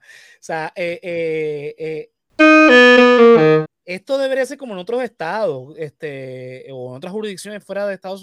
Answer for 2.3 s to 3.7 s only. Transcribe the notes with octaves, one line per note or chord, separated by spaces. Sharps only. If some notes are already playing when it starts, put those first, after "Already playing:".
D#4
B3
B3
A#3
D#3